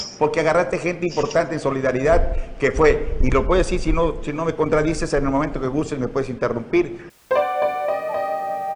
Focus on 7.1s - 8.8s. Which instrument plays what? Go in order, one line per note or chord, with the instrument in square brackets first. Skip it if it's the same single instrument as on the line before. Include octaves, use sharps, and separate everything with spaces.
[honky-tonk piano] C5
[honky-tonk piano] D5 [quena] F#5
[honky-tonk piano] D5
[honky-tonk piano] D#5 [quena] G5
[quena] A5
[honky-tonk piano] D#5 [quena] G5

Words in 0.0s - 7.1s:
porque agarraste gente importante en solidaridad que fue, y lo puedo decir si no, si no me contradices en el momento que gustes me puedes interrumpir.